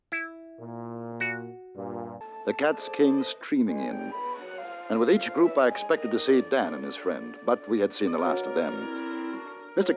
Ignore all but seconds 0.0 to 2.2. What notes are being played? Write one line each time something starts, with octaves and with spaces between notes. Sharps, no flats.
E4
A#2
F#4
G2 A#2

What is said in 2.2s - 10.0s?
The cats came streaming in. And with each group, I expected to see Dan and his friend, but we had seen the last of them. Mr.